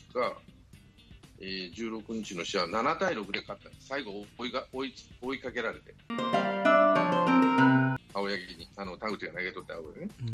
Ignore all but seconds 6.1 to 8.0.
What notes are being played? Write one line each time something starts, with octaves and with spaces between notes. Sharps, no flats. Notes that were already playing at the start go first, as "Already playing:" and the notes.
Already playing: A#3
C5
G3 F5
D4 E5
F3 C#5
C5
C4 A#4
A#4
C3 B4